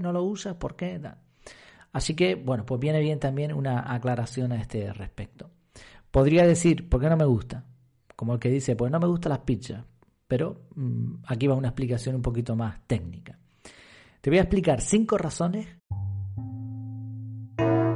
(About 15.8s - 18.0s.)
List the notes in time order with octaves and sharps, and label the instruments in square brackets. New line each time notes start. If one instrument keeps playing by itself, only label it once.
[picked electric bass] G2
A2 C4
[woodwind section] F#2 [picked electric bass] A#2 E3 B3 [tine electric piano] E4